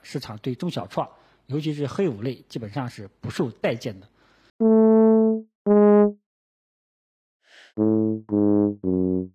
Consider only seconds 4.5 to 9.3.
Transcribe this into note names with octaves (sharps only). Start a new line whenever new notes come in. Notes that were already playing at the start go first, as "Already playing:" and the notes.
A3
G#3
A2
G#2
F#2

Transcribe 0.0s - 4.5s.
市场对中小创，尤其是黑五类，基本上是不受待见的。